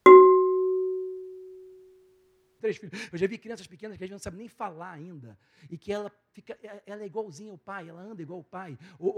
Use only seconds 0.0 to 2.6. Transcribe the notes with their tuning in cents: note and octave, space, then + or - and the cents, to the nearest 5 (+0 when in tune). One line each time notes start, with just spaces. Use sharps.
F#4 +15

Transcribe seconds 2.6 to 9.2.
três filhos. Eu já vi crianças pequenas que a gente não sabe nem falar ainda. E que ela fica, ela é igualzinha ao pai, ela anda igual ao pai, ou,